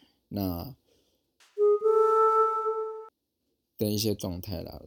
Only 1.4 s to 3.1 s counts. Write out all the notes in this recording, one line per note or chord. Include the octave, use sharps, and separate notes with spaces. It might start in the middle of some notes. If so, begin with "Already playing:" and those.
G#4
A4